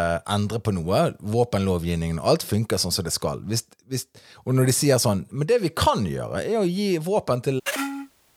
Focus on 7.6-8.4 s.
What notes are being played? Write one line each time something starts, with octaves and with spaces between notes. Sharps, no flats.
C#5
D#5
C#4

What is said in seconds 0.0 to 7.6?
endre på noe. Våpenlovgivningen og alt funker sånn som det skal. Hvis, hvis, og når de sier sånn Men det vi kan gjøre, er å gi våpen til